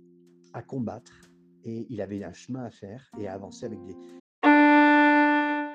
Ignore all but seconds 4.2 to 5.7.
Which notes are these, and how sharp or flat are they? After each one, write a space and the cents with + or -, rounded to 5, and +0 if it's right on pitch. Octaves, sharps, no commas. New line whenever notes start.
D4 +5